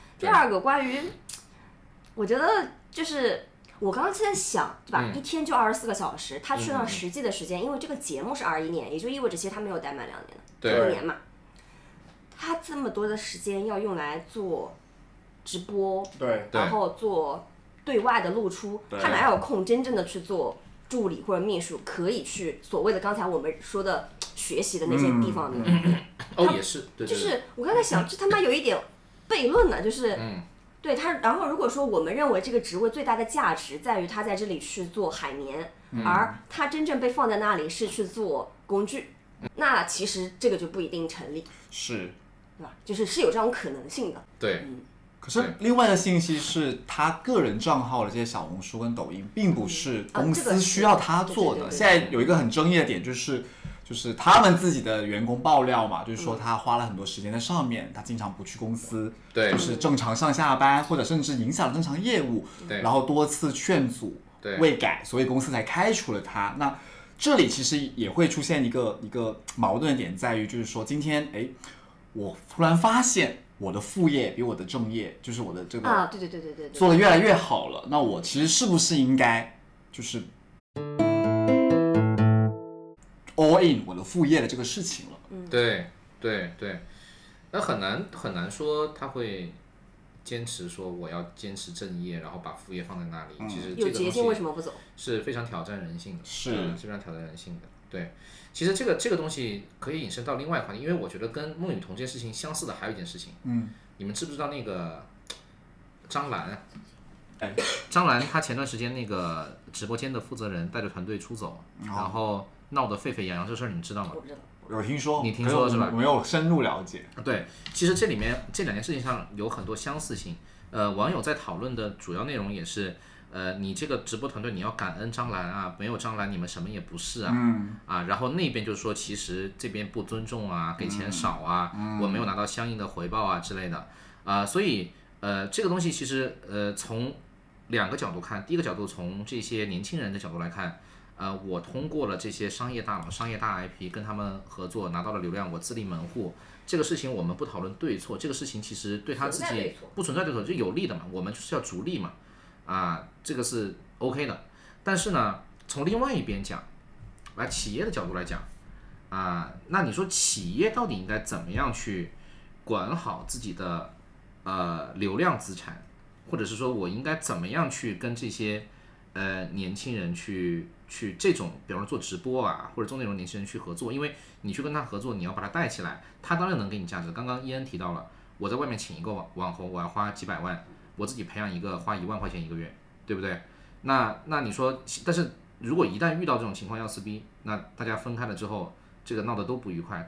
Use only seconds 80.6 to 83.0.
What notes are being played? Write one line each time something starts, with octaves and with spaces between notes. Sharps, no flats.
D3
A2 E4
A2
C4
E3
A2
A2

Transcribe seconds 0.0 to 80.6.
第二个关于，我觉得就是我刚刚在想，对吧？嗯一天就二十四个小时，他去嗯嗯了实际的时间，因为这个节目是二一年，也就意味着其实他没有待满两年的，对一年嘛。他这么多的时间要用来做直播，对。对。然后做对外的露出，他哪有空真正的去做助理或者秘书，可以去所谓的刚才我们说的学习的那些地方呢？哦也是，对对对，就是我刚才想，这他妈有一点悖论呢，就是，嗯。对他。然后如果说我们认为这个职位最大的价值在于他在这里去做海绵，嗯。而他真正被放在那里是去做工具，那其实这个就不一定成立，是。对吧？就是是有这种可能性的。对可是另外的信息是他个人账号的这些小红书跟抖音，并不是公司需要他做的。现在有一个很争议的点就是。就是他们自己的员工爆料嘛，就是说他花了很多时间在上面，他经常不去公司，对就是正常上下班，或者甚至影响了正常业务，对然后多次劝阻对未改，所以公司才开除了他。那这里其实也会出现一个一个矛盾的点，在于就是说今天哎，我突然发现我的副业比我的正业，就是我的这个啊，对对对对对对，做的越来越好了，那我其实是不是应该就是